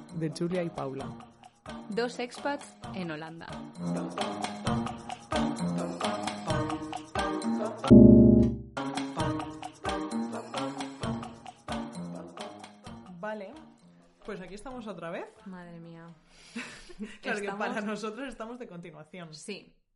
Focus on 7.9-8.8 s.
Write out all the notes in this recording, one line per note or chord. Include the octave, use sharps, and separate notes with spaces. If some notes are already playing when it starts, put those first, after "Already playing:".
Already playing: C2 A#2 G#3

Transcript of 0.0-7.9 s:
de Julia y Paula. Dos expats en Holanda.